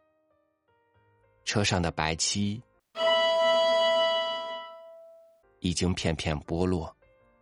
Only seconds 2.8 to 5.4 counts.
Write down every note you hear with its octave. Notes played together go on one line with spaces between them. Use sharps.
E5 B5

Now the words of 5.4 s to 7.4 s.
已经片片剥落，